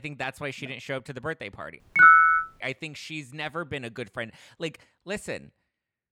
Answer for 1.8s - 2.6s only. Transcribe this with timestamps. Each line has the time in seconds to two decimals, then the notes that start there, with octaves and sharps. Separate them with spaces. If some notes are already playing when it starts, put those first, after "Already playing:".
1.96 C#7
1.99 F#6
2.02 E6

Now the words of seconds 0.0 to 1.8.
think that's why she didn't show up to the birthday party.